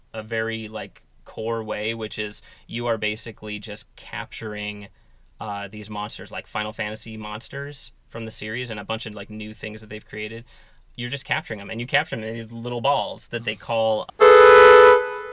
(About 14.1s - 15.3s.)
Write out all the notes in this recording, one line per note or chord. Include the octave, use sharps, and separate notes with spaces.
G#4 A4 B4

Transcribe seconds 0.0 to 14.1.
a very like core way, which is you are basically just capturing uh, these monsters, like Final Fantasy monsters from the series, and a bunch of like new things that they've created. You're just capturing them, and you capture them in these little balls that they call